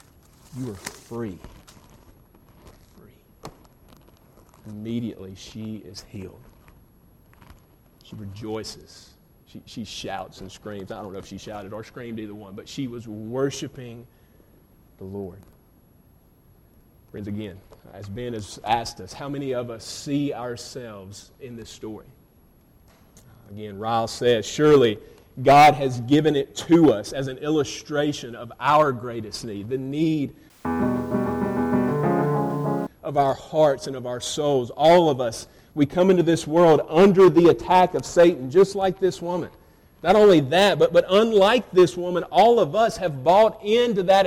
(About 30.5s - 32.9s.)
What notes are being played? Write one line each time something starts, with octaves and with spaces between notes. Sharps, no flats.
E2
B2 G3
E2
B2 G3
E2
B2 G3
E2
B2 G3
D3
F3 G#3 C#4
D3
F3 G#3 C#4
D3
F3 G#3 C#4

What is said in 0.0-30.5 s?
you are free. Free. Immediately she is healed. She rejoices. She, she shouts and screams. I don't know if she shouted or screamed, either one, but she was worshiping the Lord. Friends, again, as Ben has asked us, how many of us see ourselves in this story? Again, Ryle says, surely God has given it to us as an illustration of our greatest need, the need